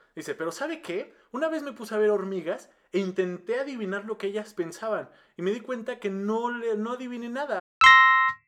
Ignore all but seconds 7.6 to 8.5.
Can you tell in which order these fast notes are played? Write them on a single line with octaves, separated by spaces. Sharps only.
E6 C6 A#6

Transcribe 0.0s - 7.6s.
Dice, pero ¿sabe qué? Una vez me puse a ver hormigas e intenté adivinar lo que ellas pensaban. Y me di cuenta que no, le, no adiviné nada.